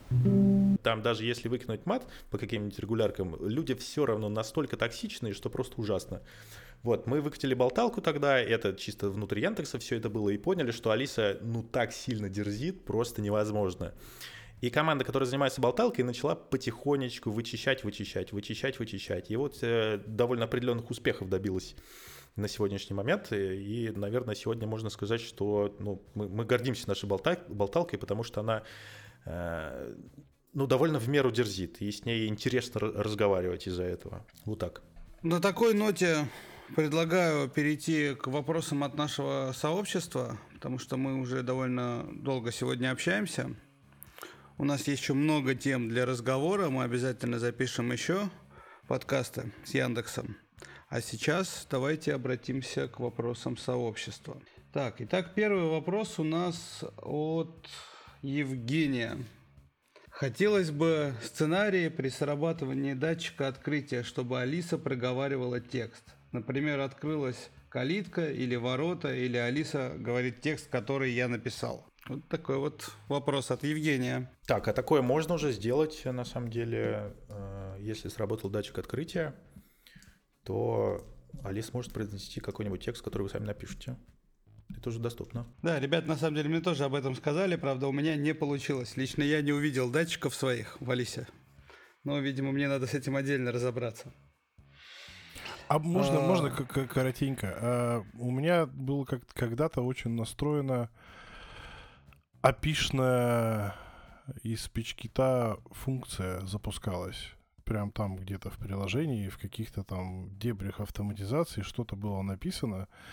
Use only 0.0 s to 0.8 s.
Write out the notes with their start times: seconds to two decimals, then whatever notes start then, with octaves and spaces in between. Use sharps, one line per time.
0.11 B2
0.25 G3